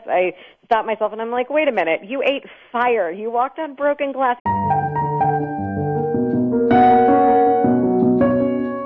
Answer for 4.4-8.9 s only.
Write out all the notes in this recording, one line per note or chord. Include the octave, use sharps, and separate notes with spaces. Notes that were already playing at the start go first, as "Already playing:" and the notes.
G2 A#5
D3
G5
D3
A#5
D3
D3 G5
D4
G2
D3
A#3
B2
B2
A#3
B2 F#5
A#3
C#4
A#3
C#4
B2
F#3
B2
B2 C#5
C#4
C#4